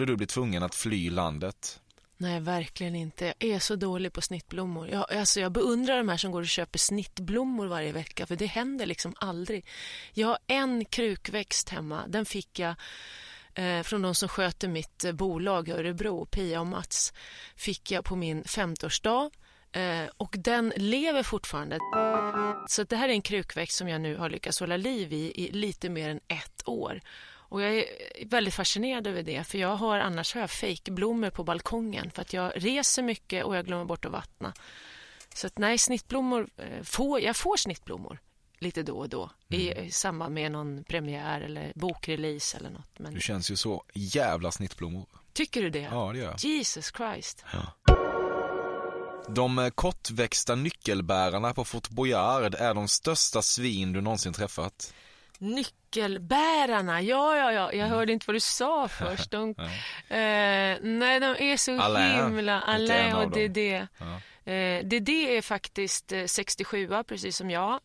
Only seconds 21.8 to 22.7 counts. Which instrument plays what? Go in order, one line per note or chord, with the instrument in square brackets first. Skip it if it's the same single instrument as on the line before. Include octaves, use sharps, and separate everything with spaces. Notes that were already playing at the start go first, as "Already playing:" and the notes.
Already playing: [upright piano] B5
[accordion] A3 [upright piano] E6
[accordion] G#3 [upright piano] D#6
[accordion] G#3 [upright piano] E6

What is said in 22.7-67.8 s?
Så det här är en krukväxt som jag nu har lyckats hålla liv i i lite mer än ett år. Och jag är väldigt fascinerad över det, för jag har annars har jag fejkblommor på balkongen för att jag reser mycket och jag glömmer bort att vattna. Så att nej, snittblommor, eh, får, jag får snittblommor lite då och då i, i samband med någon premiär eller bokrelease eller något. Men Du känns ju så jävla snittblommor. tycker du det? Ja, det gör jag. Jesus Christ. De kortväxta nyckelbärarna på Fort Boyard är de största svin du någonsin träffat. Nyckelbärarna, ja, ja, ja, Mm. jag hörde inte vad du sa först. De, eh, nej, de är så Alain himla... Alain och. DD. Ja. Eh, DD är faktiskt eh, 67 precis som jag.